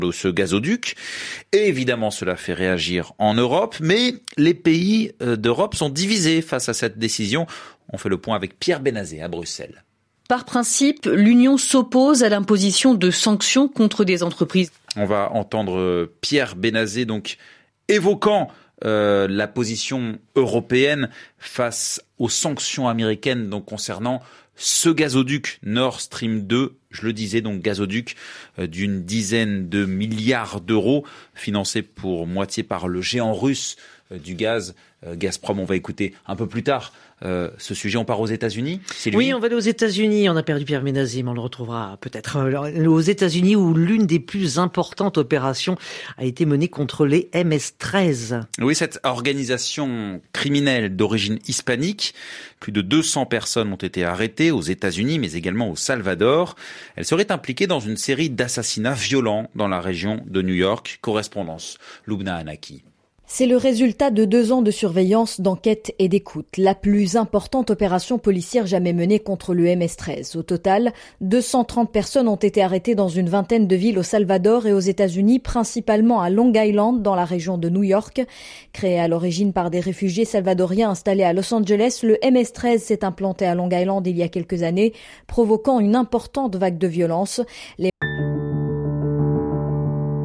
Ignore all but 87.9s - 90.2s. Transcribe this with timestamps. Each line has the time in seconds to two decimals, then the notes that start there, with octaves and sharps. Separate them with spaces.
88.02 D2 A6
88.18 D3
88.35 D3
88.52 D2
88.68 D2
88.85 D3
89.02 D3
89.19 D2
89.35 D2
89.51 D3
89.69 D3
89.85 D2